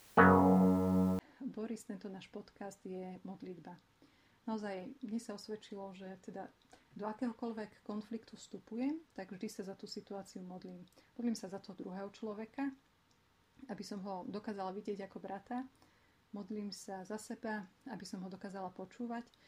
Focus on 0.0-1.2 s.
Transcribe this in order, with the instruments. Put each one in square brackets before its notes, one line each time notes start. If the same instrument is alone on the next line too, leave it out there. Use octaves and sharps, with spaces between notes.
[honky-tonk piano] F#2 [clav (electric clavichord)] C#3 F#3 B3 F#4 B4